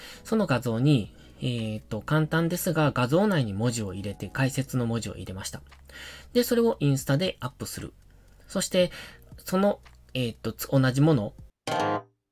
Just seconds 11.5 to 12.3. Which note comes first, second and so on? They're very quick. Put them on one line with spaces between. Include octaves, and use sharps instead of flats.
D#3 F3 B3 G#2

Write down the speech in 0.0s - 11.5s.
その画像にえっ、と、簡単ですが画像内に文字を入れて解説の文字を入れました。で、それをインスタでアップする。そして、その、えっ、と、同じもの